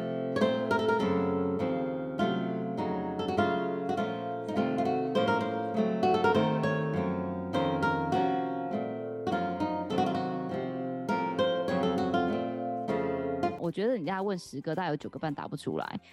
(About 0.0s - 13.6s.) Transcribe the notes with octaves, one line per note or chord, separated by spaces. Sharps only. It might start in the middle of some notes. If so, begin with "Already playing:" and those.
Already playing: C3 F3 A3 C4
C#5
A#2 A3 C4 C5
A#4
A4
A#4
F#2 C#3 F#3 C4 A4
D#2 C#3 F3 C4
C3 F#3 A3 C#4 F4
F2 C#3 F#3 D#4
A4
F#4
C#3 F#3 A3 F4
F#4
A#2 F3 A3 C#4 F4
D#4
C3 D#3 A3 C4 F4
F4
F#4
A2 F3 A#3 C#4 C5
A#4
C5
C#3 F#3 A3 C4
F#4
A4
A#4
D#2 D#3 A3 C4 C5
C#5
F#2 F3 C4
F2 D#3 A#3 C#4 C5
A#4
C3 F3 A#3 C#4 F#4
A#2 A3 C4
F#4
F#2 F3 A#3 C#4 F4
D#4
C3 D#3 F#3 C4 A4
F#4
F4
F#4
C3 F3 C4
A2 F3 C4 A#4
C5
F2 C#3 F#3 C4 C#5
A4
F#4
F4
A#2 A3 C4
F2 C#3 F3 A3 C4
F4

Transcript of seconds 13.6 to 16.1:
我觉得人家问十个，大概有九个半答不出来。